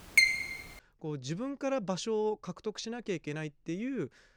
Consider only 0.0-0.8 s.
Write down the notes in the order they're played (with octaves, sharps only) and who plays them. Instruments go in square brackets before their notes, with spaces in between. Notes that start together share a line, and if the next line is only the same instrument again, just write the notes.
[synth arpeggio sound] C7